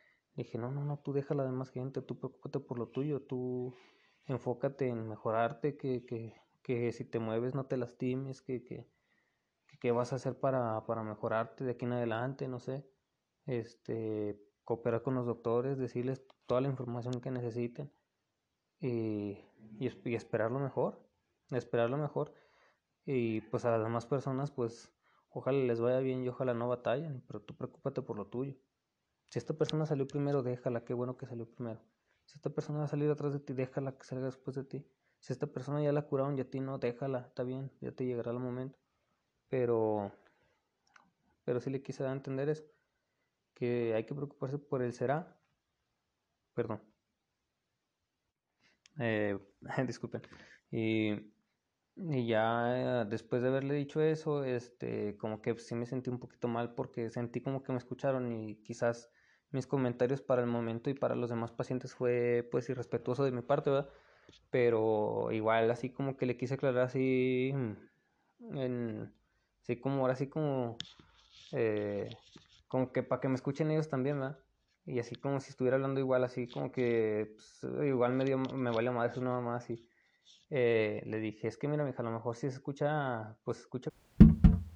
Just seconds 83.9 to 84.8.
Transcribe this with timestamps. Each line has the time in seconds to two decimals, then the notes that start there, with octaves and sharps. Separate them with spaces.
84.20 E2
84.44 F2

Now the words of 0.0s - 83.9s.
dije, no, no, no, tú deja a la demás gente, tú preocúpate por lo tuyo, tú enfócate en mejorarte, que, que, que si te mueves no te lastimes, que, que, que, vas a hacer para, para mejorarte de aquí en adelante, no sé, este, cooperar con los doctores, decirles toda la información que necesiten y, y, esperar lo mejor, esperar lo mejor y pues a las demás personas pues ojalá les vaya bien y ojalá no batallen, pero tú preocúpate por lo tuyo. Si esta persona salió primero, déjala, qué bueno que salió primero. Si esta persona va a salir atrás de ti, déjala que salga después de ti. Si esta persona ya la curaron y a ti no, déjala, está bien, ya te llegará el momento. Pero, pero sí le quise dar a entender eso, que hay que preocuparse por el será, perdón, eh, disculpen. Y, y ya eh, después de haberle dicho eso, este, como que sí me sentí un poquito mal porque sentí como que me escucharon y quizás mis comentarios para el momento y para los demás pacientes fue pues irrespetuoso de mi parte, ¿verdad? Pero igual así como que le quise aclarar así en así como ahora así como eh, como que para que me escuchen ellos también, ¿verdad? Y así como si estuviera hablando igual, así como que pues, igual me, dio, me vale madre su mamá así. Le dije, es que mira, mija, a lo mejor sí se escucha, pues se escucha